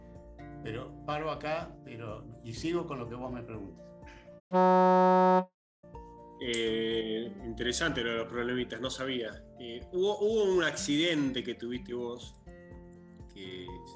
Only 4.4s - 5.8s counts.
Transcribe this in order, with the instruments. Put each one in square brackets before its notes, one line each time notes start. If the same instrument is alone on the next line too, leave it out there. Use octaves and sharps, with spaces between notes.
[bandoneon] F#3